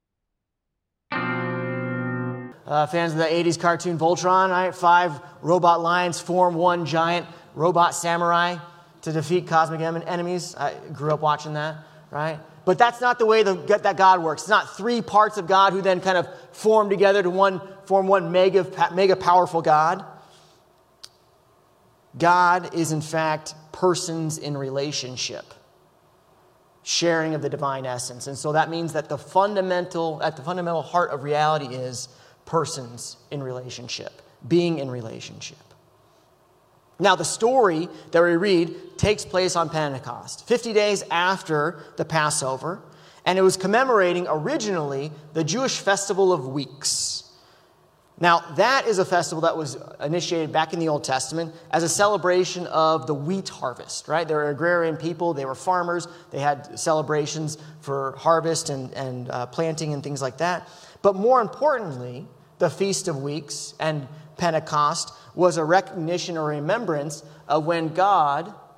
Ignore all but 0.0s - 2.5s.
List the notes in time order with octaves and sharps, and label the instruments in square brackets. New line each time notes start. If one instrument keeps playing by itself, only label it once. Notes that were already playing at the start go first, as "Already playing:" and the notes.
[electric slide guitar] B2 F3 C4 D4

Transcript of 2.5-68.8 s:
uh, fans of the 80s cartoon Voltron, right? Five robot lions form one giant robot samurai to defeat cosmic enemies. I grew up watching that, right? But that's not the way the, that God works. It's not three parts of God who then kind of form together to one, form one mega, mega powerful God. God is, in fact, persons in relationship, sharing of the divine essence. And so that means that the fundamental, at the fundamental heart of reality is persons in relationship, being in relationship. Now, the story that we read takes place on Pentecost, 50 days after the Passover, and it was commemorating originally the Jewish festival of weeks. Now, that is a festival that was initiated back in the Old Testament as a celebration of the wheat harvest, right? They were agrarian people, they were farmers, they had celebrations for harvest and, and uh, planting and things like that. But more importantly, the Feast of Weeks and Pentecost was a recognition or remembrance of when God